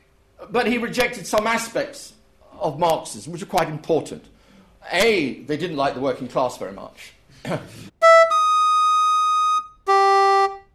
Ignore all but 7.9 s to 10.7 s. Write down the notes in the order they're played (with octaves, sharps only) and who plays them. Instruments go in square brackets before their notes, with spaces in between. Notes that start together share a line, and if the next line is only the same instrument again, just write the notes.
[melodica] E5
D#6
G4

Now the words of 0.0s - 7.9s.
but he rejected some aspects of Marxism, which are quite important. A, they didn't like the working class very much,